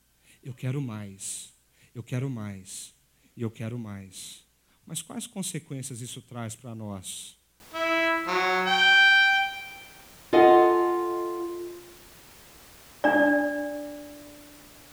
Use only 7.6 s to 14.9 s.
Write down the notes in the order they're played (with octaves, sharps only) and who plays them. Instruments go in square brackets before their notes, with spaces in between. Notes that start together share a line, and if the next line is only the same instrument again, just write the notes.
[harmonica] E4
F#3
G5
[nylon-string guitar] F4 A4 D#5 F#5 G#5
[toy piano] D4 D5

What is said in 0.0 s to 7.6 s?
Eu quero mais. Eu quero mais. E eu quero mais. Mas quais consequências isso traz para nós,